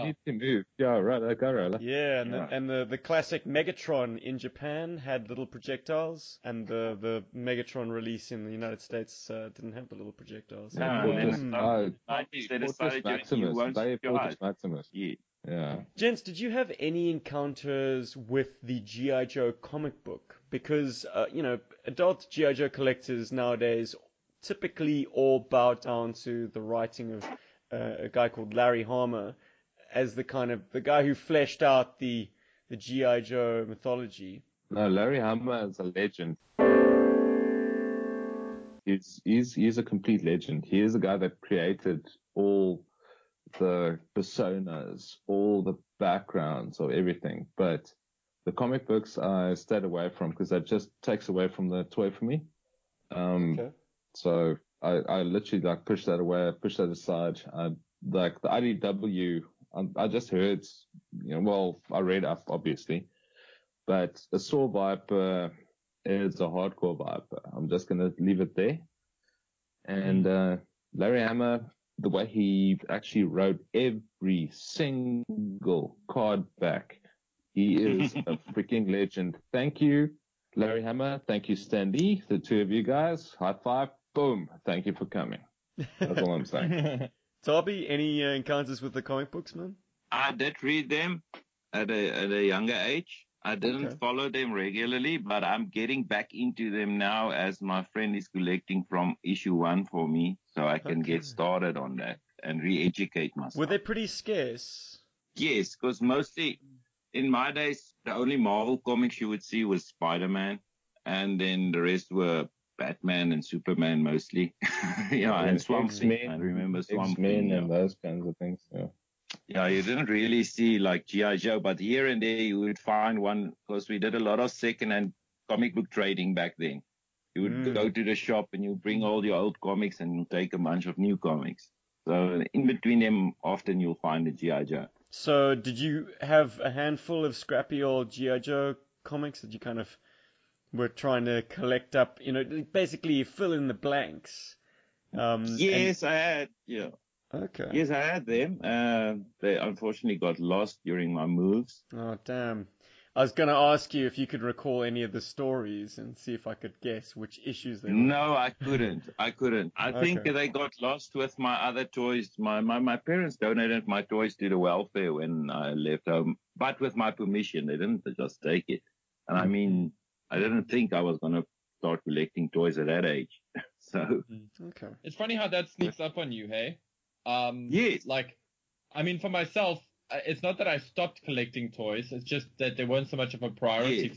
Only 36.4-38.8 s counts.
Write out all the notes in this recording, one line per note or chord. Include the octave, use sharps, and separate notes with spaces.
A3 B3 C#4 G4 C5 D5